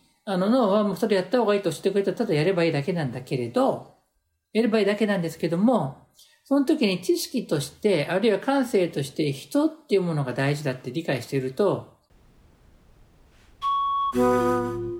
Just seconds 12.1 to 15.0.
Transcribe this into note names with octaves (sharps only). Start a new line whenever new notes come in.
C#6
D1 B3 F#4
F4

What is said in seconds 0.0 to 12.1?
あの脳はもうそれやった方がいいとしてくれたらただやればいいだけなんだけれど、やればいいだけなんですけども、その時に知識として、あるいは感性として人っていうものが大事だって理解していると、